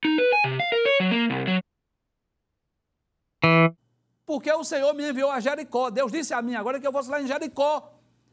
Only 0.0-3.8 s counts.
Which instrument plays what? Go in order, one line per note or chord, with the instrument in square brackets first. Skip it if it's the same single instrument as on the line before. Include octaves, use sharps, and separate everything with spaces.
[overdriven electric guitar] D#4
B4
G#5
C3
F5
A#4
C#5
F#3
A#3
C2
F#3
[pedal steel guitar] E3